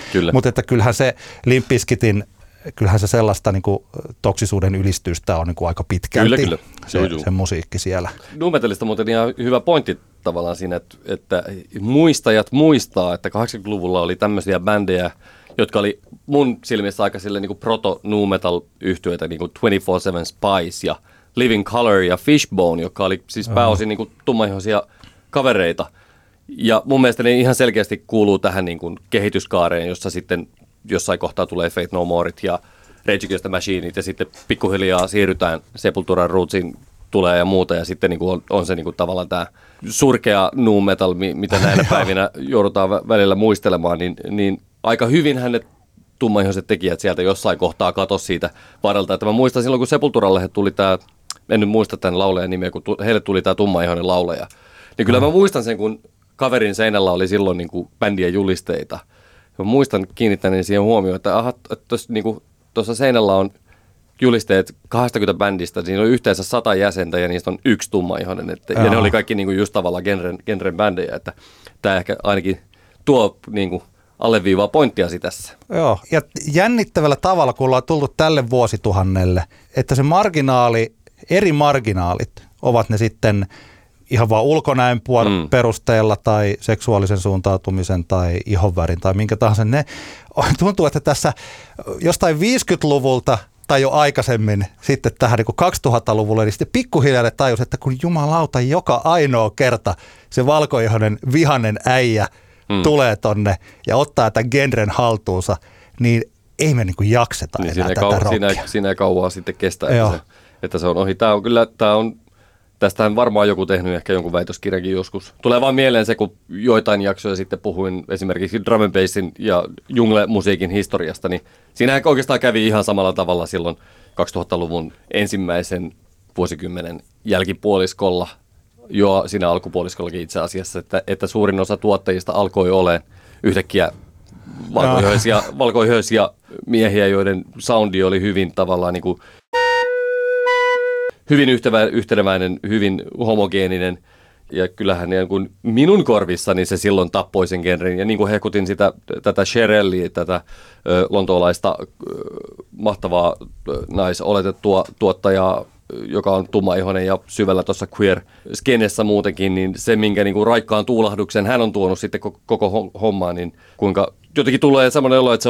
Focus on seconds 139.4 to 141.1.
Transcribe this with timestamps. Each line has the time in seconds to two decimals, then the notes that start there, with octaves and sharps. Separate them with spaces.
139.53 B4 A#5
140.46 B5